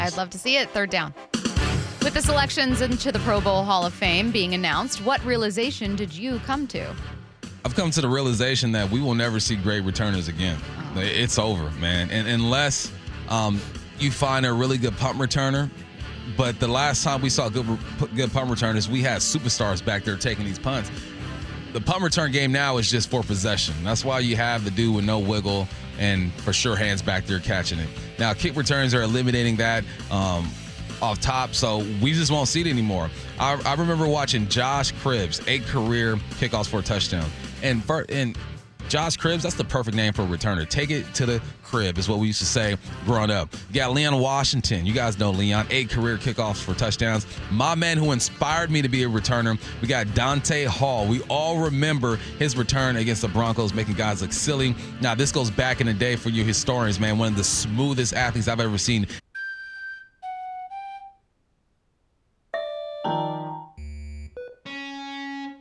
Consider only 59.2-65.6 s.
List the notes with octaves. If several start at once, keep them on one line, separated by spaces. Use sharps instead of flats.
G6
F#5
G5
D5 E5
D#3 F3 G5 A5 A#5
D2
B4
C#4